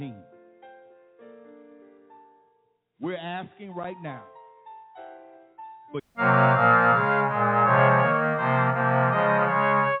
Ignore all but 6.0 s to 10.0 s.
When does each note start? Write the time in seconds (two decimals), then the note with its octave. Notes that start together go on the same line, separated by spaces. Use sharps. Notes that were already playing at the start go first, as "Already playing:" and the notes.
6.17 C3 F#3 A#3 F5
6.54 A#2 F3 A#3
6.91 C#3 G#3
7.27 A#2 G#3
7.65 C3 F3 G#3 C#5
8.01 D#3 A#3
8.37 C3 F3 A#3 C5
8.73 C3 F3 A#3
9.10 C#3 F3 G#3 D#5
9.46 C#3 G#3 C#5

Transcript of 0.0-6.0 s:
team. We're asking right now for